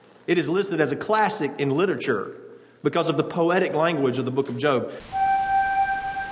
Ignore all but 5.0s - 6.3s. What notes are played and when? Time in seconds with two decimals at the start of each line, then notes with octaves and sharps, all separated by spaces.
5.12 G5